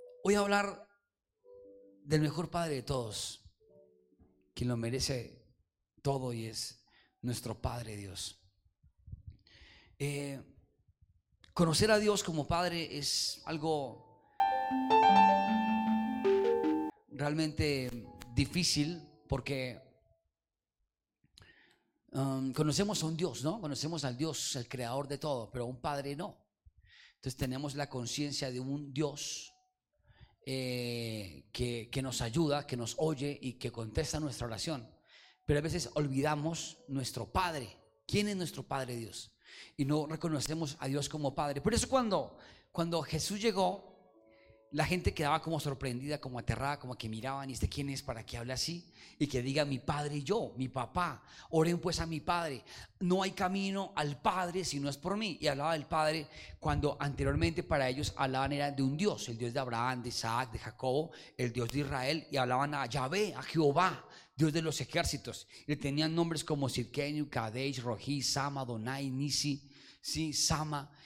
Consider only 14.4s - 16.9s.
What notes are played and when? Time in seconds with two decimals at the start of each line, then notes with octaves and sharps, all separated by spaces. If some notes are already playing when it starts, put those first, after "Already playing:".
Already playing: G5 A5
14.52 C5
14.71 C4
14.90 A4 A5
15.03 G5
15.09 G3
15.16 A5
15.29 D5
15.48 A3
15.68 A3
15.87 A3
16.06 C4
16.25 G4
16.44 A#4
16.63 D#4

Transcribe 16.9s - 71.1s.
realmente difícil porque um, conocemos a un Dios, ¿no? Conocemos al Dios, el creador de todo, pero un Padre no. Entonces tenemos la conciencia de un Dios eh, que, que nos ayuda, que nos oye y que contesta nuestra oración. Pero a veces olvidamos nuestro Padre. ¿Quién es nuestro Padre Dios? Y no reconocemos a Dios como Padre. Por eso cuando, cuando Jesús llegó, la gente quedaba como sorprendida, como aterrada, como que miraban, ¿y este quién es para que hable así? Y que diga mi padre y yo, mi papá, oren pues a mi padre. No hay camino al padre si no es por mí. Y hablaba del padre cuando anteriormente para ellos hablaban era de un Dios, el Dios de Abraham, de Isaac, de Jacobo, el Dios de Israel, y hablaban a Yahvé, a Jehová, Dios de los ejércitos. Y tenían nombres como Sirkenu, Kadesh, Rojí, Sama, Donai, Nisi, sí, Sama.